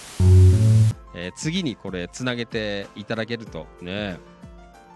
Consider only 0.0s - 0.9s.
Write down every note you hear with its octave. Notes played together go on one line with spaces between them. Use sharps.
F#2
A2